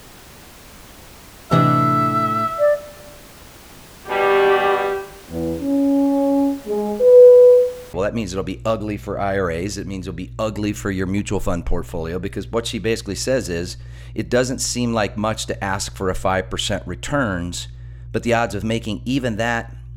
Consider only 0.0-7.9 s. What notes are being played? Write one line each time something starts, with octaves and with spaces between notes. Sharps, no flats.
A2 C3 E3 D4 D#5 E5
D5
B2 G3 G4
E2
C#4
G#3
B4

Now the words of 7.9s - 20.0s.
Well, that means it'll be ugly for IRAs. It means it'll be ugly for your mutual fund portfolio because what she basically says is it doesn't seem like much to ask for a 5% returns, but the odds of making even that